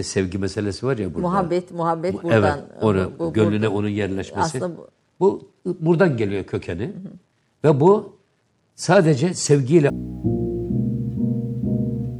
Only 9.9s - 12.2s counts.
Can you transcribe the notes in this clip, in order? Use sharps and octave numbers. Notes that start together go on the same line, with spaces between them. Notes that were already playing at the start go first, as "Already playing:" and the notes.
Already playing: B1
B1 A#2 F3
C#2 B2 A#3
C#2 B2 A#3
C#2 B2 A#3